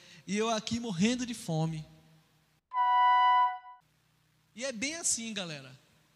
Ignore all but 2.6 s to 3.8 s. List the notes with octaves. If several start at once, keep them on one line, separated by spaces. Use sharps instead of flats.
F#5 B5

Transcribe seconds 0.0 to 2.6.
E eu aqui morrendo de fome.